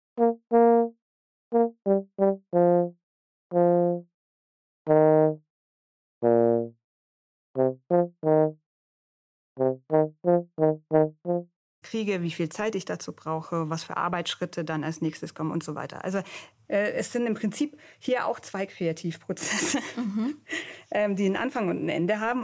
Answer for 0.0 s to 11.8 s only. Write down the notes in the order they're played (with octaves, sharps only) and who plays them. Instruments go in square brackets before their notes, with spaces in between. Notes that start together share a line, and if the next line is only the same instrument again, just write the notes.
[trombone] A#3
A#3
A#3
G3
G3
F3
F3
D#3
A#2
C3
F3
D#3
C3
D#3
F3
D#3
D#3
F3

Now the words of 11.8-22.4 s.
kriege, wie viel Zeit ich dazu brauche, was für Arbeitsschritte dann als nächstes kommen und so weiter. Also äh, es sind im Prinzip hier auch zwei Kreativprozesse, mhm. ähm, die einen Anfang und ein Ende haben.